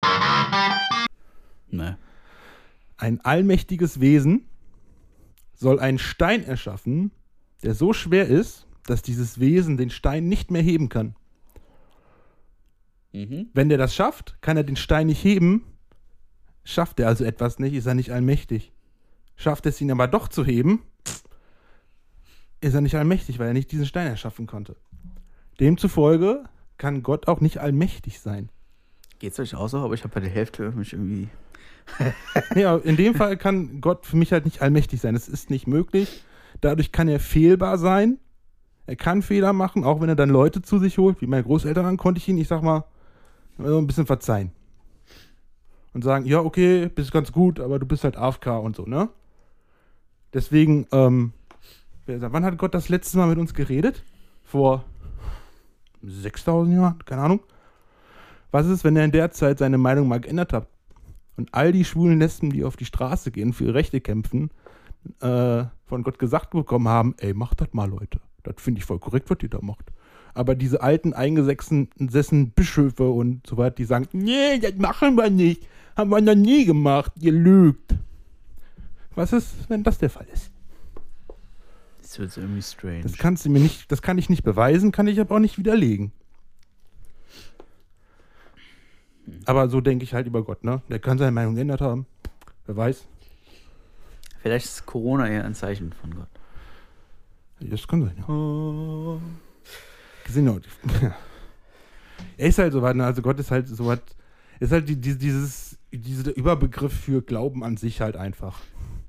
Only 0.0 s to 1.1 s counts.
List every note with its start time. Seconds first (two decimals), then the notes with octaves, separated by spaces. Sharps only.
0.03 F#2
0.21 C#2
0.53 G3
0.71 G5
0.91 A#3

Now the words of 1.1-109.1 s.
Ne. Ein allmächtiges Wesen soll einen Stein erschaffen, der so schwer ist, dass dieses Wesen den Stein nicht mehr heben kann. Mhm. Wenn der das schafft, kann er den Stein nicht heben. Schafft er also etwas nicht, ist er nicht allmächtig. Schafft es ihn aber doch zu heben, ist er nicht allmächtig, weil er nicht diesen Stein erschaffen konnte. Demzufolge kann Gott auch nicht allmächtig sein. Geht's euch auch so? Aber ich habe bei der Hälfte mich irgendwie. Aber in dem Fall kann Gott für mich halt nicht allmächtig sein. Das ist nicht möglich. Dadurch kann er fehlbar sein. Er kann Fehler machen, auch wenn er dann Leute zu sich holt. Wie meine Großeltern, dann konnte ich ihn, ich sag mal, ein bisschen verzeihen. Und sagen, ja, okay, bist ganz gut, aber du bist halt AFK und so, ne? Deswegen, ähm, wer sagt, wann hat Gott das letzte Mal mit uns geredet? Vor 6000 Jahren? Keine Ahnung. Was ist, wenn er in der Zeit seine Meinung mal geändert hat? und all die schwulen Lesben, die auf die Straße gehen, für ihre Rechte kämpfen, äh, von Gott gesagt bekommen haben, ey, macht das mal, Leute. Das finde ich voll korrekt, was ihr da macht. Aber diese alten eingesessen Bischöfe und so weiter, die sagen, nee, das machen wir nicht. Haben wir noch nie gemacht. Ihr lügt. Was ist, wenn das der Fall ist? Das wird irgendwie strange. Das kannst du mir nicht, das kann ich nicht beweisen, kann ich aber auch nicht widerlegen. Aber so denke ich halt über Gott, ne? Der kann seine Meinung geändert haben. Wer weiß. Vielleicht ist Corona eher ein Zeichen von Gott. Das kann sein, ja. Ja. Er ist halt so was, ne? also Gott ist halt so was, ist halt die, die, dieses, dieser Überbegriff für Glauben an sich halt einfach.